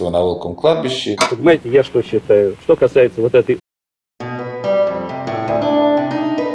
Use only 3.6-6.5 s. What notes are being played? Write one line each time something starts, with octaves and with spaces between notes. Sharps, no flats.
B2
B4
G3
F2
C3
A2
D2
D4
C3
D#4
B4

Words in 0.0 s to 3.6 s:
его на Волковом кладбище. Понимаете, я что считаю? Что касается вот этой